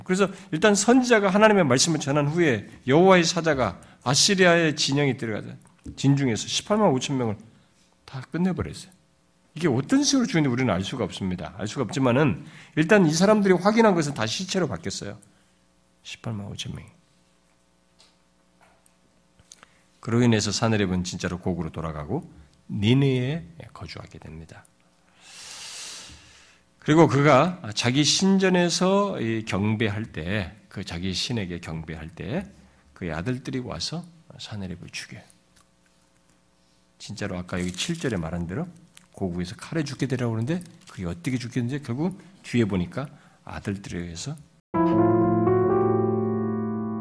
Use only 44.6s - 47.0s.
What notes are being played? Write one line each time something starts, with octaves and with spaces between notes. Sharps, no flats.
F3 E4
A2
F4
F3
F4
A2
A2 F#4
A2
G4
A2